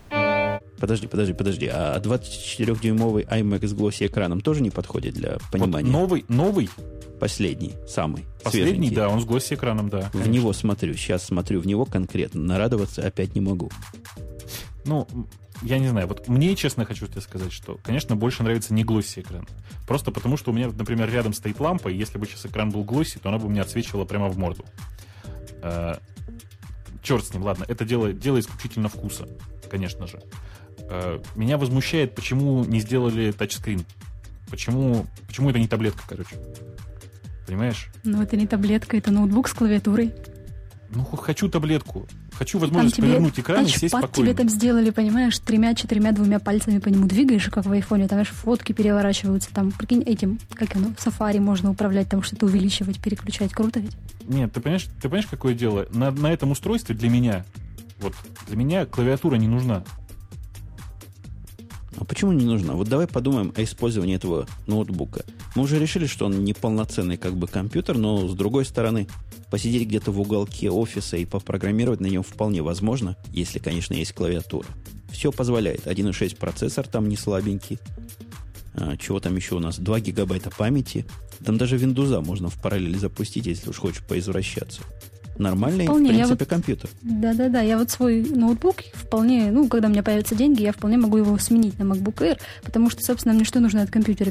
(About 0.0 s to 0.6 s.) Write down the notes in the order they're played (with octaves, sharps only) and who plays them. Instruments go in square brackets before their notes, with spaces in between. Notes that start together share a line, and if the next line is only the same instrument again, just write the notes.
[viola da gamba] G#2 [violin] D4